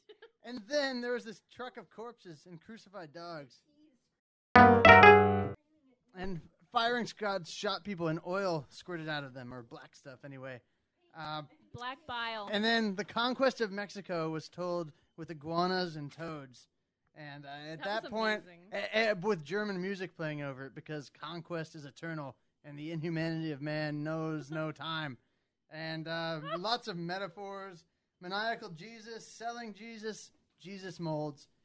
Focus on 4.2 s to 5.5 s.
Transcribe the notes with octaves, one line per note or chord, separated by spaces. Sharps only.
G2 A#3 B3
G2 A#4 E5 F#5 E6
G#4